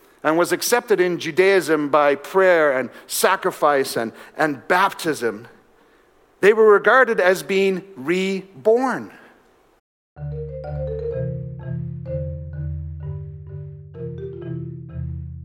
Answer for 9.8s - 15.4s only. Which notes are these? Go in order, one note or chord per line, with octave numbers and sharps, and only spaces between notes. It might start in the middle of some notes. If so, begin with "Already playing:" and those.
D2 D3
A#4
C5
D2 D3 D5
C5
A4
A#4
F2 C3 E3 C5
F2 C3 E3
E2 D3 C5
E2 D3
G2 D3
G2 D3
F2 C3 E3 A#4
G4
F4
F2 C3 E3 E4
E2 C3 E3